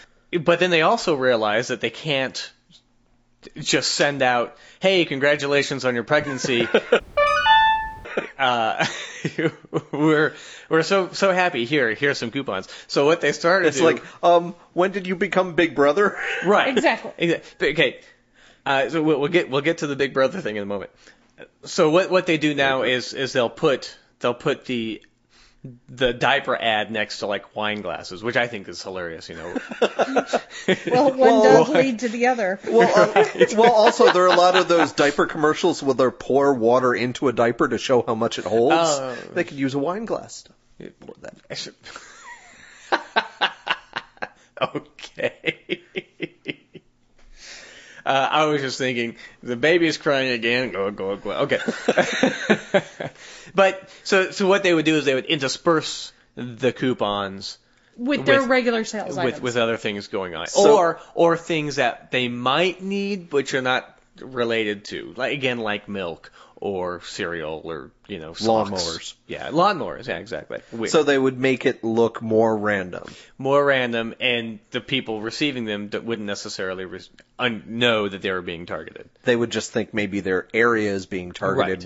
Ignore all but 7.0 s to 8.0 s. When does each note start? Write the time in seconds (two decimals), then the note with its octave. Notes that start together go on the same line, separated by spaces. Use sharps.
7.17 D5
7.27 D#6
7.36 F#6
7.46 A5